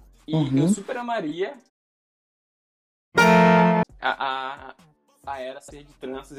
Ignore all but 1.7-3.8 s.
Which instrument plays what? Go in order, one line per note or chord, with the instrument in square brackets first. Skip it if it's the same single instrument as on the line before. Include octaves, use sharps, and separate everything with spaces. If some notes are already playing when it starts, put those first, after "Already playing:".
[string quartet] F3 A3 [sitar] A#4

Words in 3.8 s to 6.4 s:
a, a, a era ser de tranças.